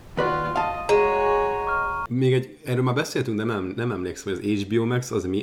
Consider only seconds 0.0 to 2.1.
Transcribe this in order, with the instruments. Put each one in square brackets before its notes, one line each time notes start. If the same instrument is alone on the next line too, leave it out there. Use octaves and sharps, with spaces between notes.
[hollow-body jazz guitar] D#2 B4 D5 [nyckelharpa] F4 F#4
[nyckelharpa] D#5 [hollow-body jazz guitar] F5 A5
[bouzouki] G#3 [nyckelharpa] F#4 C#5 [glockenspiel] A#5 D#7
[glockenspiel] C#6 F6